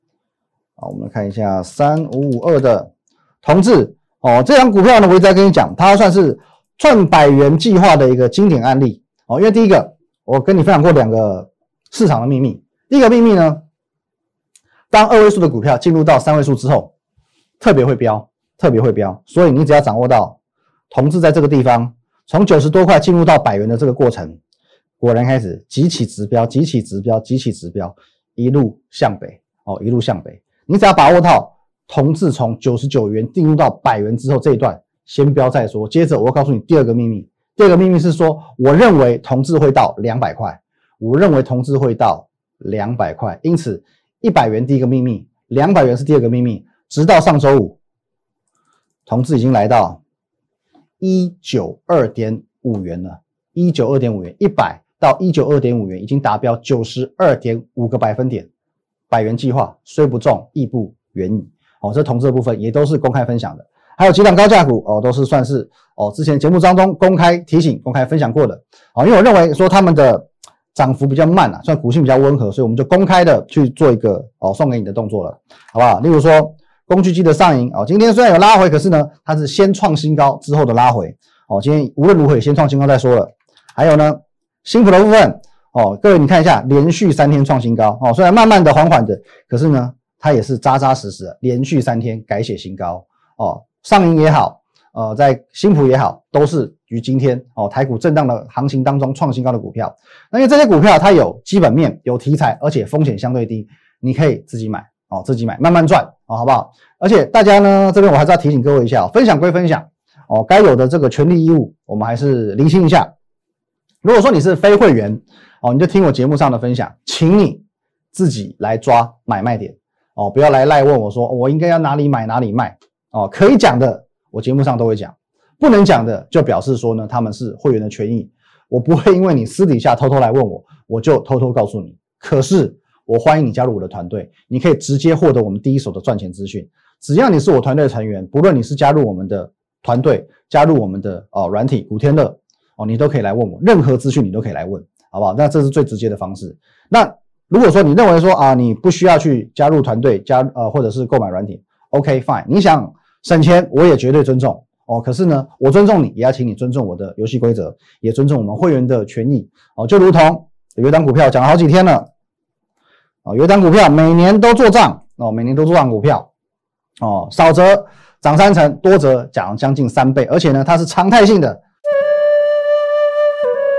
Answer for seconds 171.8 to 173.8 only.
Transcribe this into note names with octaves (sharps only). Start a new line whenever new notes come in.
D5
C#5
D5
B4
C#5